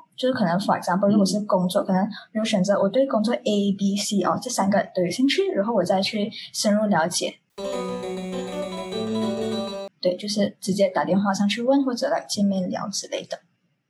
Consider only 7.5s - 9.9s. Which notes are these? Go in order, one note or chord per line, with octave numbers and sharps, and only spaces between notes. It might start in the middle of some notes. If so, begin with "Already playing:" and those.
G3
C4
F#3 B3
B2
F#3
F#3
B2 C4
F#3 D4
F#3
E4
F#3
A2 G4
A2
E4
G3 F#4
A2 F#4
G3 G4
G3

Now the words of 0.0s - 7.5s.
就是可能，for example，如果是工作，可能有选择我对工作 A、B、C 哦这三个都有兴趣，然后我再去深入了解。